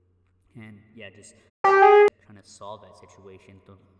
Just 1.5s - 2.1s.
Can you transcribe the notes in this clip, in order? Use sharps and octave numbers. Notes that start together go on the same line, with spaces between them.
G4
G#4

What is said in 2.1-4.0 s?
trying to solve that situation don't